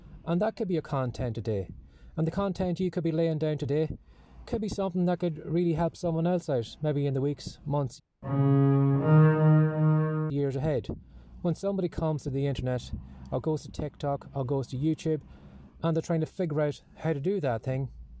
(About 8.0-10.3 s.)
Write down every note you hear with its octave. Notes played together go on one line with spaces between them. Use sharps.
C#3
D#3
D#3
D#3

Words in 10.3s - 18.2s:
years ahead. When somebody comes to the internet, or goes to TikTok, or goes to YouTube, and they're trying to figure out how to do that thing,